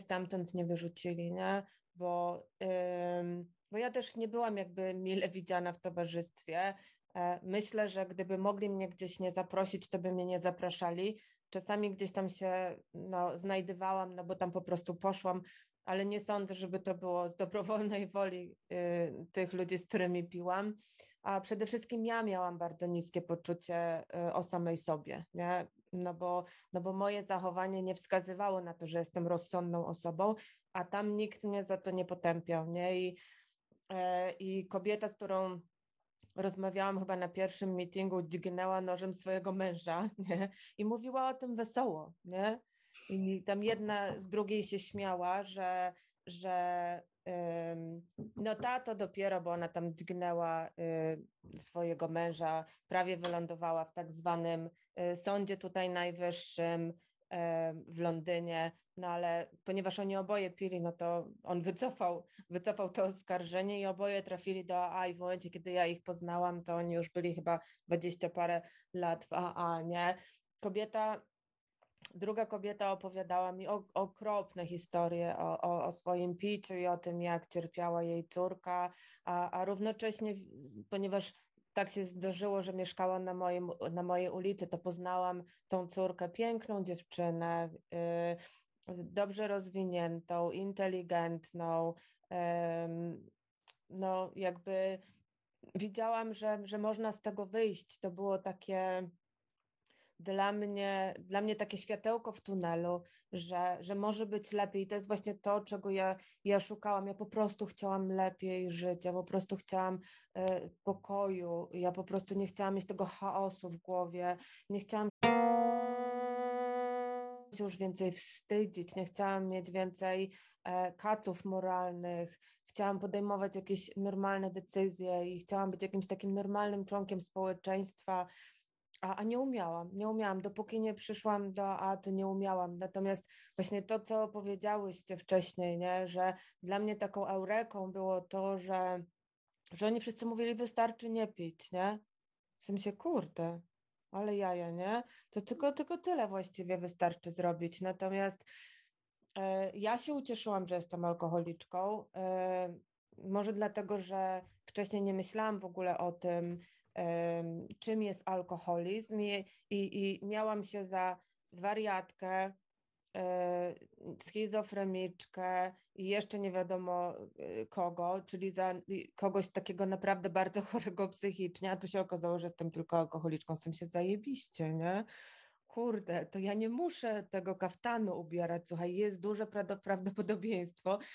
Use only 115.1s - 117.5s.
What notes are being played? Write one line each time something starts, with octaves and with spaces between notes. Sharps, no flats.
A#3 B3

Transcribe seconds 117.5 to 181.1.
się już więcej wstydzić, nie chciałam mieć więcej e, kaców moralnych, chciałam podejmować jakieś normalne decyzje i chciałam być jakimś takim normalnym członkiem społeczeństwa a, a nie umiałam, nie umiałam. Dopóki nie przyszłam do A, to nie umiałam. Natomiast właśnie to, co powiedziałyście wcześniej, nie? że dla mnie taką eureką było to, że, że oni wszyscy mówili, wystarczy nie pić, nie? W sensie, kurde, ale jaja, nie? To tylko, tylko tyle właściwie wystarczy zrobić. Natomiast e, ja się ucieszyłam, że jestem alkoholiczką. E, może dlatego, że wcześniej nie myślałam w ogóle o tym, czym jest alkoholizm i, i, i miałam się za wariatkę, e, schizofreniczkę i jeszcze nie wiadomo e, kogo, czyli za kogoś takiego naprawdę bardzo chorego psychicznie, a tu się okazało, że jestem tylko alkoholiczką, z tym się zajebiście, nie? Kurde, to ja nie muszę tego kaftanu ubierać, słuchaj, jest duże prawdopodobieństwo,